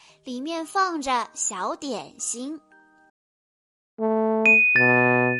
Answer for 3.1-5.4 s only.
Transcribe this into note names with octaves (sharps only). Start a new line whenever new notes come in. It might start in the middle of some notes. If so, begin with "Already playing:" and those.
A3
D#7
B2 A6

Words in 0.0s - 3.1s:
里面放着小点心。